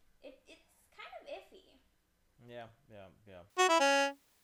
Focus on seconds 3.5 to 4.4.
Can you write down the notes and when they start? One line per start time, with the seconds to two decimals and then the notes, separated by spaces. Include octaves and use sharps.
3.58 F#4
3.69 E4
3.80 C#4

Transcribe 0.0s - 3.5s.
it, it's kind of iffy. Yeah, yeah, yeah.